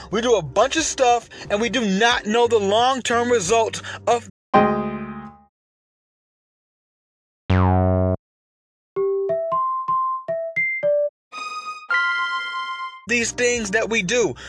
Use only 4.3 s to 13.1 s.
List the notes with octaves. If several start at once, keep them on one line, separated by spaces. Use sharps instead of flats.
D2 G#3 D#5 G5 C6
F#2
G4
E5
C6
C6
E5
C7
D5
D#6
C6 F6 B6